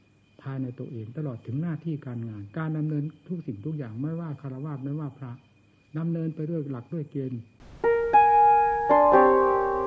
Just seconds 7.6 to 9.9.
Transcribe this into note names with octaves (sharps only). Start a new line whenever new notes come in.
A#4
G#5
D4 C6
C4 G4 C#5